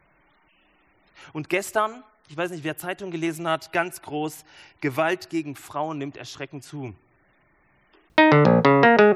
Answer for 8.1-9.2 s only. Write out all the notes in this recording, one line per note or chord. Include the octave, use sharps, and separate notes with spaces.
D#4
D3
A#1
C#3
A#3
G#3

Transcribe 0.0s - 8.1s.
Und gestern, ich weiß nicht, wer Zeitung gelesen hat, ganz groß, Gewalt gegen Frauen nimmt erschreckend zu.